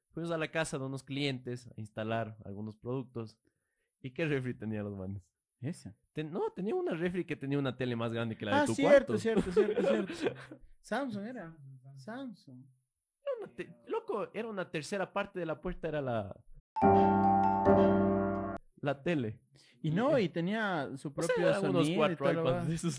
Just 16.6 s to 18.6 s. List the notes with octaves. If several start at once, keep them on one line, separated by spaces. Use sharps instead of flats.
A5
A1 G2 G3 G5
A5
G5
A5
A1 G2 G3 D5